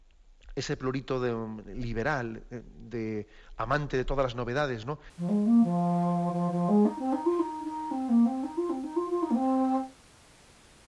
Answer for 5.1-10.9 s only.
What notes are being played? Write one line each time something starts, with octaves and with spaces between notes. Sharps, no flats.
F3
G#3
A#3
F3
F3
F3
G#3
D#4
C4
D#4
F4
D#4
D#4
C4
A#3
C4
D#4
F4
C4
D#4
F4
F4
D#4
A#3
C4